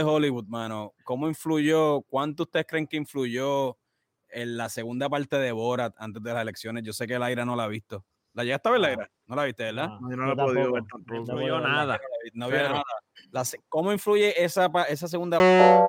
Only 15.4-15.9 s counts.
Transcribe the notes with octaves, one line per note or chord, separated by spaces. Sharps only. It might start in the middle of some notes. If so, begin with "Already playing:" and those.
Already playing: F#3
G4 B4 D5 F5 A5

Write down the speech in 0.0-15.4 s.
Hollywood, mano, ¿cómo influyó, cuánto ustedes creen que influyó en la segunda parte de Borat antes de las elecciones? Yo sé que el aire no la ha visto. ¿La llegaste a ver, Leira? No la viste, ¿verdad? No, No, yo no la he podido ver No verla. nada. No Pero- nada. La ¿Cómo influye esa, esa segunda